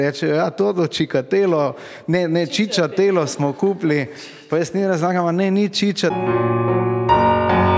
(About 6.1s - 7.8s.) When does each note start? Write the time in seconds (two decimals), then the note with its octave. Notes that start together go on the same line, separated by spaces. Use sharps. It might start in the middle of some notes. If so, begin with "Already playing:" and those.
Already playing: A#2 F#3 G#5
6.26 A#2
6.68 F#3
7.09 F#1 A#5
7.49 F#2